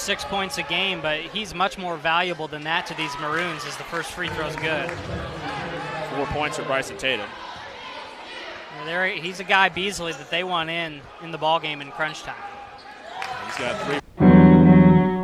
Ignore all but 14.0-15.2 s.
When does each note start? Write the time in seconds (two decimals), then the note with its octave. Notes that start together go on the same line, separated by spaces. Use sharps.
14.20 E2 D3 F#3 G3 B3
14.65 F#3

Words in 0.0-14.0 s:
six points a game, but he's much more valuable than that to these Maroons as the first free throw's good. Four points for Bryson Tatum. There, he's a guy, Beasley, that they want in in the ball game in crunch time. He's got three